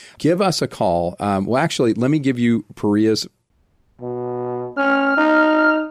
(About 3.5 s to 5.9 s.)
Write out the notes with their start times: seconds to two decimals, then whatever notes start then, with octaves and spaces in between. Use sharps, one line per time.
4.02 B2
4.77 C#4 F6
5.17 D#4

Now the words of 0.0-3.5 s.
give us a call. Um, well, actually, let me give you Pooria's